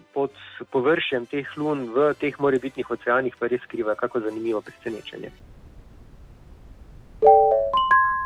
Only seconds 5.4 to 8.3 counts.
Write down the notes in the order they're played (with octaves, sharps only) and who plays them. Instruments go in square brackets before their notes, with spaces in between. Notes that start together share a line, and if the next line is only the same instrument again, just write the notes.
[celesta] A4 D5 G5
C#5 E5
C6 F#7
C6 G#6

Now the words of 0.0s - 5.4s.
pod površjem teh lun v teh morebitnih oceanih pa res skriva kako zanimivo presenečenje.